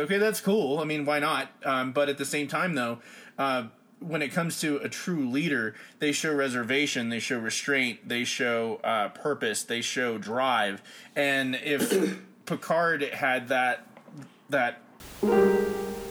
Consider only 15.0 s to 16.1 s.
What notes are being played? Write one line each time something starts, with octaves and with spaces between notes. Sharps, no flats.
G3 G#3 G4 A#4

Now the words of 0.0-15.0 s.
Okay, that's cool. I mean, why not? Um, but at the same time, though. Uh, when it comes to a true leader, they show reservation, they show restraint, they show uh, purpose, they show drive. And if Picard had that that